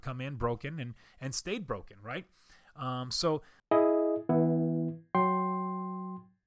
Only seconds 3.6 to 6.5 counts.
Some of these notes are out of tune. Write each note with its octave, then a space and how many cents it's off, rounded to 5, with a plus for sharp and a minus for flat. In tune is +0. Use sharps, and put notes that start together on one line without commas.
E4 +0 G#4 +10 D#5 +0
E3 -30 B3 +0 E4 +0
F#3 +0 G5 +0 C6 +10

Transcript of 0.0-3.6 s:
come in broken and and stayed broken, right? Um, so